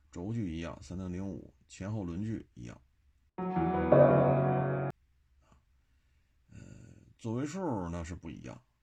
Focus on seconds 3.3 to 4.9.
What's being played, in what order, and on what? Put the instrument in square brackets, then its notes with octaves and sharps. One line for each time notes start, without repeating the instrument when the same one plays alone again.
[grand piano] F#3
E2
B3
[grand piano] C#3 [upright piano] C#5 E5
[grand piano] F#3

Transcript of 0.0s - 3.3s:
轴距一样，三零零五，前后轮距一样，